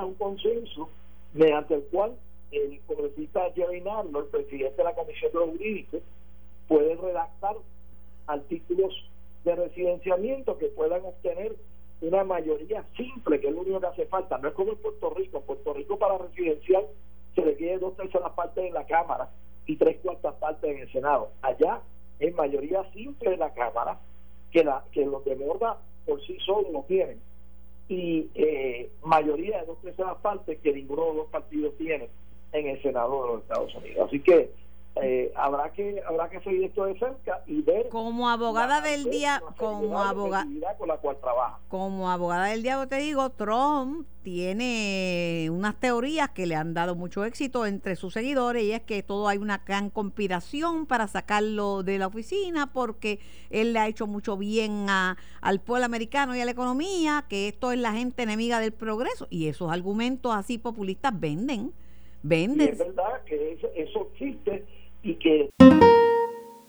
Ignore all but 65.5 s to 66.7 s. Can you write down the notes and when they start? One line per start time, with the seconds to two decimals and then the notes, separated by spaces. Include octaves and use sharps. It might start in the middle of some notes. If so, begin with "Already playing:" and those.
65.60 C4
65.71 D#4
65.81 A#4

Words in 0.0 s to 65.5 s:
a un consenso mediante el cual el congresista Jerry Nadler, el presidente de la Comisión de los Jurídicos, puede redactar artículos de residenciamiento que puedan obtener una mayoría simple, que es lo único que hace falta. No es como en Puerto Rico. En Puerto Rico para residencial se requiere dos terceras partes en la Cámara y tres cuartas partes en el Senado. Allá es mayoría simple en la Cámara, que, la, que los de por sí solos lo tienen, y eh, mayoría de dos terceras partes que ninguno de los dos partidos tiene en el Senado de los Estados Unidos. Así que eh, habrá que habrá que seguir esto de cerca y ver Como abogada la del la como abogada, con la cual trabaja. como abogada del diablo te digo, Trump tiene unas teorías que le han dado mucho éxito entre sus seguidores y es que todo hay una gran conspiración para sacarlo de la oficina porque él le ha hecho mucho bien a- al pueblo americano y a la economía, que esto es la gente enemiga del progreso y esos argumentos así populistas venden, Y venden. es verdad que eso, eso existe y que